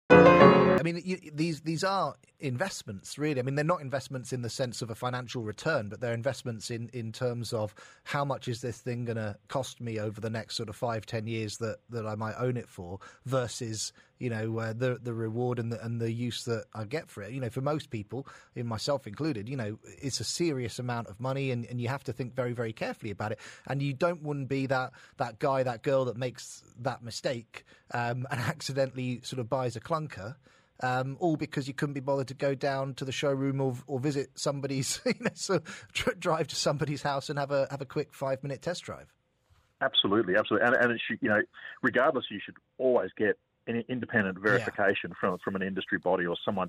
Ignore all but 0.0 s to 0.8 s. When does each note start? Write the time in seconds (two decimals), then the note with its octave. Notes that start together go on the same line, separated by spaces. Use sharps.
0.10 F2 D3 F3 B4
0.26 C5
0.40 F2 C#3 F#3 A3 C#5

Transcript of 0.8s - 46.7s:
I mean, you, these these are investments, really. I mean, they're not investments in the sense of a financial return, but they're investments in, in terms of how much is this thing going to cost me over the next sort of five, ten years that, that I might own it for, versus you know uh, the the reward and the and the use that I get for it. You know, for most people, in myself included, you know, it's a serious amount of money, and, and you have to think very very carefully about it. And you don't want to be that that guy, that girl that makes that mistake um, and accidentally sort of buys a clunker. Um, all because you couldn't be bothered to go down to the showroom or, or visit somebody's, you know, so dr- drive to somebody's house and have a have a quick five minute test drive. Absolutely, absolutely, and, and it should, you know, regardless, you should always get an independent verification from from an industry body or someone